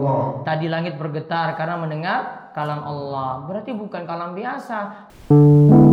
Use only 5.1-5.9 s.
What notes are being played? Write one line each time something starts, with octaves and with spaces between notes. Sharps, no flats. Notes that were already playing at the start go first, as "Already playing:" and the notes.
D3
G#3 B3 E4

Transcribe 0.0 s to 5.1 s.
Allah. Tadi langit bergetar karena mendengar kalam Allah. Berarti bukan kalam biasa.